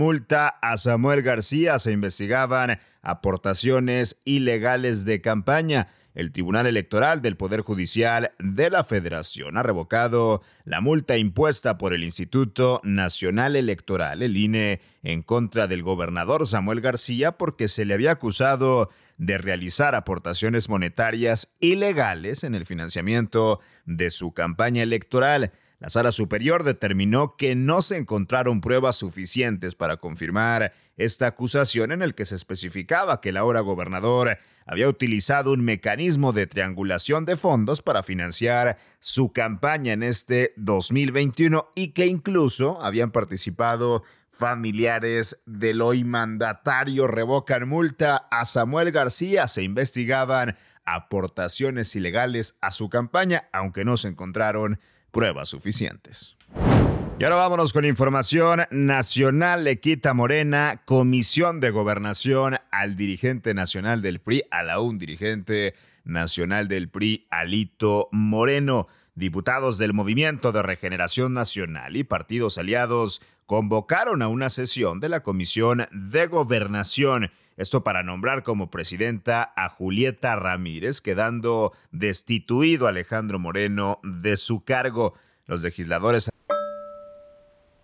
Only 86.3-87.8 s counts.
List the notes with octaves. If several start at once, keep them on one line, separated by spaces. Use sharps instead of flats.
D5 E6